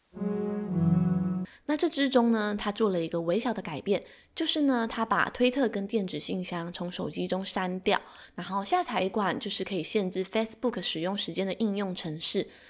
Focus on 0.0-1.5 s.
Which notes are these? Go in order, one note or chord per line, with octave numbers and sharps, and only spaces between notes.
F#3 G#3
F#2 C#3 E3 F#3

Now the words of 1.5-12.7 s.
那这之中呢，他做了一个微小的改变，就是呢，他把推特跟电子信箱从手机中删掉，然后下载一款就是可以限制 Facebook 使用时间的应用程式。